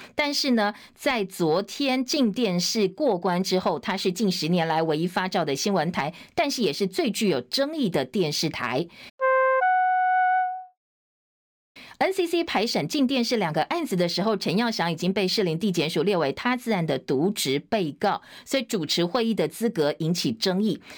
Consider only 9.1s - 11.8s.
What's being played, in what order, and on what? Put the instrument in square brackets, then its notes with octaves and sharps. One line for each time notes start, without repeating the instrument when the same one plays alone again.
[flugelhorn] C5
F#5